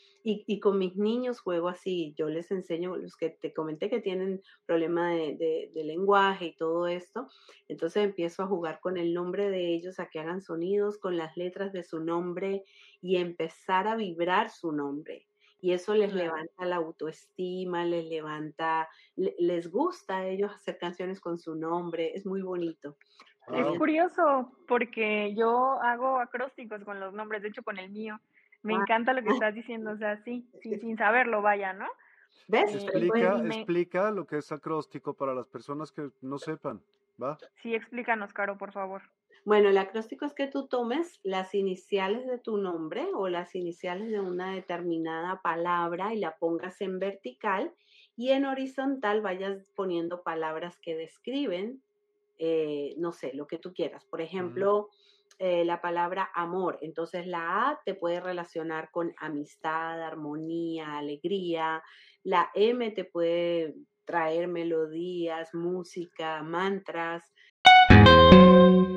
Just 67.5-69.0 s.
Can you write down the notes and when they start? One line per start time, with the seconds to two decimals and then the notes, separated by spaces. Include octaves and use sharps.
67.66 F#5
67.90 E2 G#2
68.06 C5
68.32 F#3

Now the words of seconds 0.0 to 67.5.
Y, con mis niños juego así, yo les enseño, los que te comenté que tienen problema de, lenguaje y todo esto, entonces empiezo a jugar con el nombre de ellos, a que hagan sonidos con las letras de su nombre y empezar a vibrar su nombre y eso les levanta la autoestima, les levanta, les gusta a ellos hacer canciones con su nombre, es muy bonito. Es curioso porque yo hago acrósticos con los nombres, de hecho con el mío. Me encanta lo que estás diciendo, o sea, sí, sin saberlo, vaya, ¿no? ¿Ves? Explica, pues, explica lo que es acróstico para las personas que no sepan, ¿va? Sí, explícanos, Caro, por favor. Bueno, el acróstico es que tú tomes las iniciales de tu nombre o las iniciales de una determinada palabra y la pongas en vertical y en horizontal vayas poniendo palabras que describen eh, no sé, lo que tú quieras. Por ejemplo, eh, la palabra amor. Entonces la A te puede relacionar con amistad, armonía, alegría. La M te puede traer melodías, música, mantras.